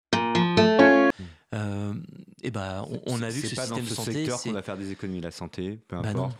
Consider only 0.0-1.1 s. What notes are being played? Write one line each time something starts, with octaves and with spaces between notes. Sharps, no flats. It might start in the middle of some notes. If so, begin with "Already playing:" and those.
A#2
F3
A3
C#4 F4 C#5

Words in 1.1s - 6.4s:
Mmh. Euh, et ben on, a vu que ce système de santé secteur qu'on va faire des économies la santé, peu bah importe.